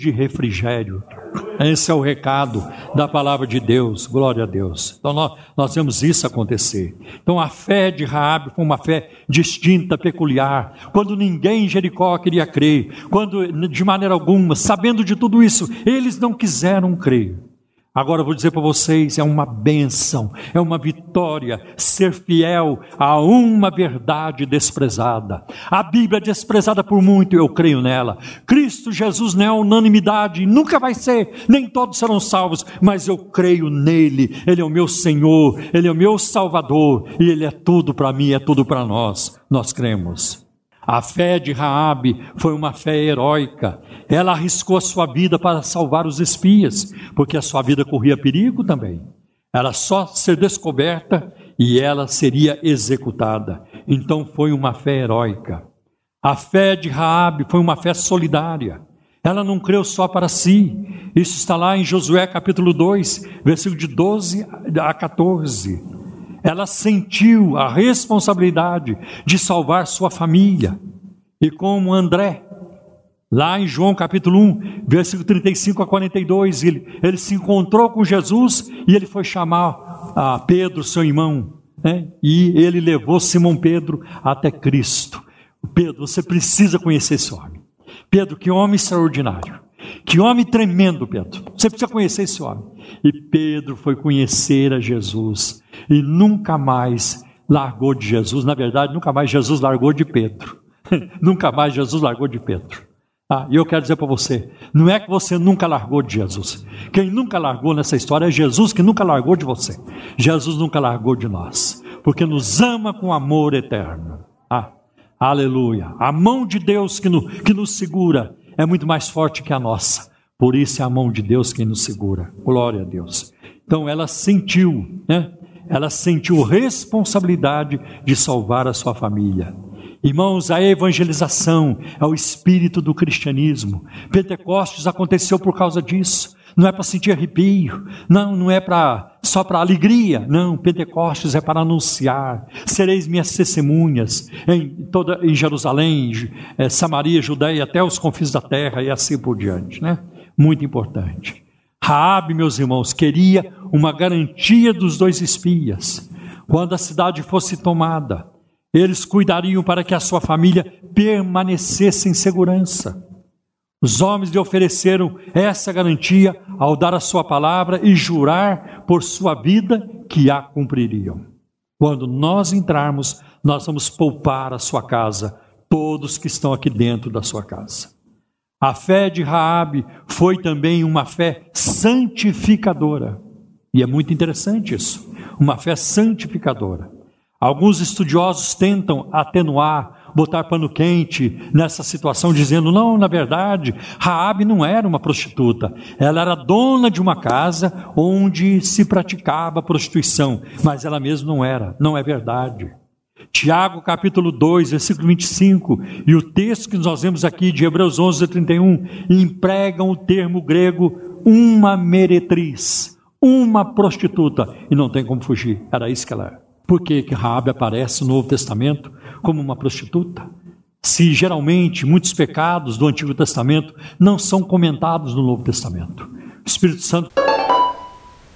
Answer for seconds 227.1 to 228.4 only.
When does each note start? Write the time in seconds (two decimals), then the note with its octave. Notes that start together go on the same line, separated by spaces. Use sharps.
227.17 C#5
227.28 A5
227.39 G5
227.49 B5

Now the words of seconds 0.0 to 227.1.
de refrigério. Esse é o recado da palavra de Deus. Glória a Deus. Então nós, nós vemos isso acontecer. Então a fé de Raabe foi uma fé distinta, peculiar. Quando ninguém em Jericó queria crer, quando de maneira alguma, sabendo de tudo isso, eles não quiseram crer. Agora eu vou dizer para vocês: é uma benção, é uma vitória ser fiel a uma verdade desprezada. A Bíblia é desprezada por muito, eu creio nela. Cristo Jesus não é unanimidade, nunca vai ser, nem todos serão salvos, mas eu creio nele. Ele é o meu Senhor, ele é o meu Salvador e ele é tudo para mim, é tudo para nós. Nós cremos. A fé de Raabe foi uma fé heróica. Ela arriscou a sua vida para salvar os espias, porque a sua vida corria perigo também. Era só ser descoberta e ela seria executada. Então foi uma fé heróica. A fé de Raabe foi uma fé solidária. Ela não creu só para si. Isso está lá em Josué capítulo 2, versículo de 12 a 14 ela sentiu a responsabilidade de salvar sua família. E como André, lá em João capítulo 1, versículo 35 a 42, ele, ele se encontrou com Jesus e ele foi chamar a Pedro, seu irmão, né? e ele levou Simão Pedro até Cristo. Pedro, você precisa conhecer esse homem. Pedro, que homem extraordinário. Que homem tremendo, Pedro. Você precisa conhecer esse homem. E Pedro foi conhecer a Jesus e nunca mais largou de Jesus. Na verdade, nunca mais Jesus largou de Pedro. nunca mais Jesus largou de Pedro. Ah, e eu quero dizer para você, não é que você nunca largou de Jesus. Quem nunca largou nessa história é Jesus que nunca largou de você. Jesus nunca largou de nós, porque nos ama com amor eterno. Ah, aleluia. A mão de Deus que, no, que nos segura é muito mais forte que a nossa. Por isso é a mão de Deus quem nos segura. Glória a Deus. Então ela sentiu, né? Ela sentiu responsabilidade de salvar a sua família. Irmãos, a evangelização é o espírito do cristianismo. Pentecostes aconteceu por causa disso. Não é para sentir arrepio, não, não é para só para alegria, não. Pentecostes é para anunciar. Sereis minhas testemunhas em toda em Jerusalém, é, Samaria, Judéia, até os confins da terra e assim por diante, né? Muito importante. Raabe, meus irmãos, queria uma garantia dos dois espias. Quando a cidade fosse tomada, eles cuidariam para que a sua família permanecesse em segurança. Os homens lhe ofereceram essa garantia ao dar a sua palavra e jurar por sua vida que a cumpririam. Quando nós entrarmos, nós vamos poupar a sua casa, todos que estão aqui dentro da sua casa. A fé de Raabe foi também uma fé santificadora. E é muito interessante isso, uma fé santificadora. Alguns estudiosos tentam atenuar botar pano quente nessa situação, dizendo: não, na verdade, Raabe não era uma prostituta, ela era dona de uma casa onde se praticava prostituição, mas ela mesma não era, não é verdade. Tiago capítulo 2, versículo 25, e o texto que nós vemos aqui de Hebreus 11, 31, empregam o termo grego uma meretriz, uma prostituta, e não tem como fugir, era isso que ela era. Por que, que Raabe aparece no Novo Testamento como uma prostituta? Se geralmente muitos pecados do Antigo Testamento não são comentados no Novo Testamento. O Espírito Santo,